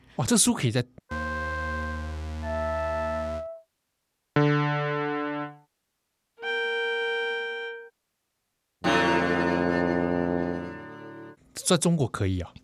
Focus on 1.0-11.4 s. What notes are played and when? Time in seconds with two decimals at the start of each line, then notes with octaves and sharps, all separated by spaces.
1.11 D#2 C5
2.43 E5 A5
4.36 D3
6.40 A#4 G5
8.84 F2 A2 D3 F#3